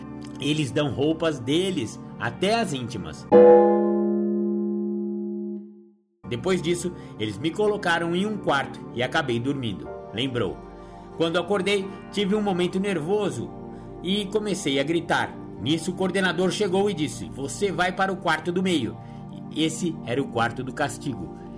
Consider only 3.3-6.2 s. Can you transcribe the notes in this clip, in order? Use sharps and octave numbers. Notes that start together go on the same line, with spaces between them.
G#3 F4 B4 D5 F5 G#5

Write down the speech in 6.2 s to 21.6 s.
Depois disso, eles me colocaram em um quarto e acabei dormindo. Lembrou. Quando acordei, tive um momento nervoso e comecei a gritar. Nisso, o coordenador chegou e disse: Você vai para o quarto do meio. Esse era o quarto do castigo.